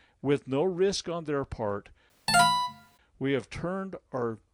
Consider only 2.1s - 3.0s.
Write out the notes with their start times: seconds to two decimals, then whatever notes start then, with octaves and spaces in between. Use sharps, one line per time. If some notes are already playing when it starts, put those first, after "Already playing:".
2.28 A5
2.34 F5
2.39 B5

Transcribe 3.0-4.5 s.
We have turned our